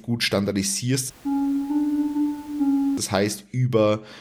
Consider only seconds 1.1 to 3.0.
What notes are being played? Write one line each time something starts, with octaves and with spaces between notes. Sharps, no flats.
C#4
D4
D4
C#4